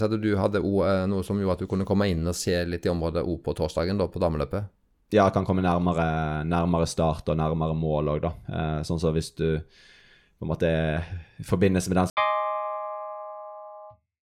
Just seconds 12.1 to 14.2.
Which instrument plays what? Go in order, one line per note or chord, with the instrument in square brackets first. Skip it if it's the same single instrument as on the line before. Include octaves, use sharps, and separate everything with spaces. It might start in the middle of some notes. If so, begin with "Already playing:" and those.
[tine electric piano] D#5 G#5 C6 D6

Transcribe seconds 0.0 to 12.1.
si at du hadde noe som gjorde at du kunne komme inn og se litt i området òg på torsdagen, da, på dameløpet? Ja, kan komme nærmere, nærmere start og nærmere mål òg, da. Eh, sånn som hvis du på en måte i forbindelse med den